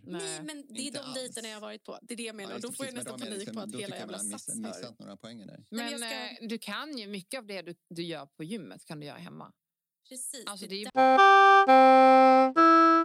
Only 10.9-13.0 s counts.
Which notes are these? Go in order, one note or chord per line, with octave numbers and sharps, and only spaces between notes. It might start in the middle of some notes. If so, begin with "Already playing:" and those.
C4
G4
C4
E4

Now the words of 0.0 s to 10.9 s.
Nej, men det är de alls. dejterna jag har varit på. Det är det jag menar. Ja, då får jag nästan panik jag på liksom- att hela jävla miss, hör. missat några poänger där. Men men ska- eh, du kan ju mycket av det du, du gör på gymmet kan du göra hemma. Precis, Alltså det är ju där.